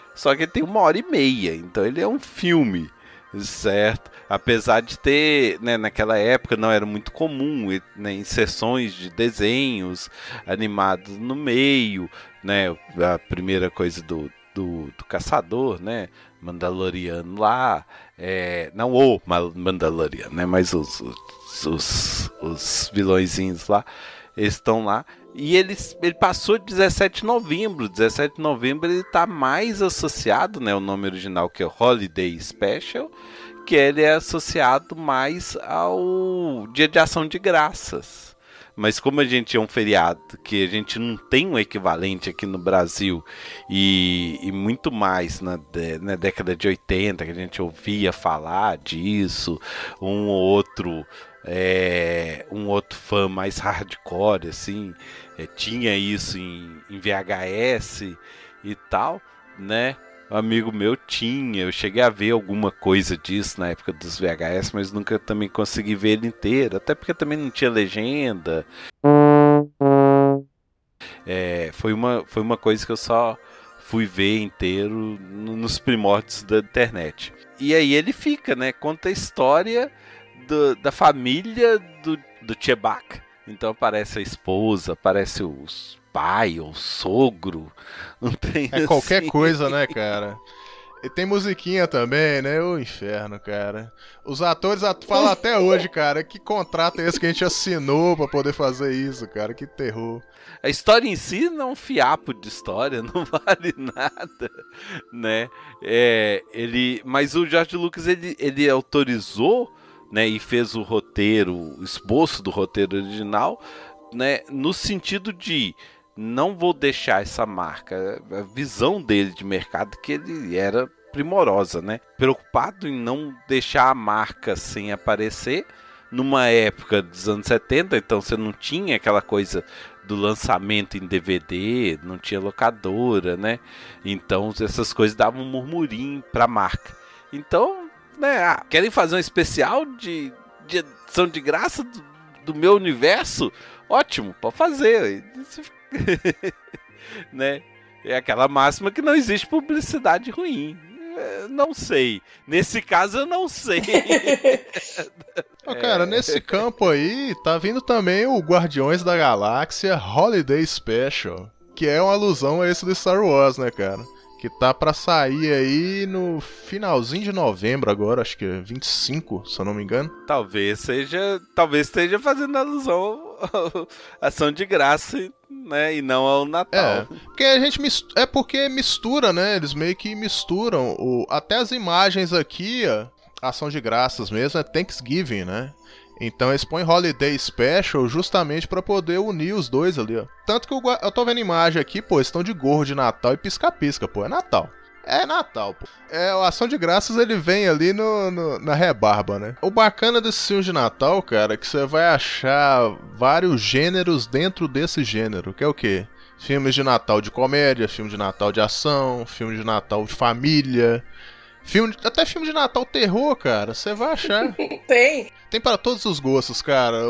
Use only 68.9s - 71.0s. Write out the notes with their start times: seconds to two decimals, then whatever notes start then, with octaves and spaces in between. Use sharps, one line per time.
69.04 D3
69.81 C#3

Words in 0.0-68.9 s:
só que ele tem uma hora e meia. Então ele é um filme, certo? Apesar de ter, né, naquela época não era muito comum, né, inserções de desenhos animados no meio, né? A primeira coisa do, do, do caçador, né? Mandaloriano lá, é, não o Ma- Mandaloriano, né? Mas os, os, os, os vilõezinhos lá. Eles estão lá. E ele, ele passou 17 de novembro. 17 de novembro ele está mais associado, né? O nome original que é Holiday Special, que ele é associado mais ao Dia de Ação de Graças. Mas como a gente é um feriado que a gente não tem um equivalente aqui no Brasil e, e muito mais na, na década de 80 que a gente ouvia falar disso, um ou outro é, um outro fã mais hardcore assim é, tinha isso em, em VHS e tal, né? um amigo meu tinha, eu cheguei a ver alguma coisa disso na época dos VHS, mas nunca também consegui ver ele inteiro, até porque também não tinha legenda.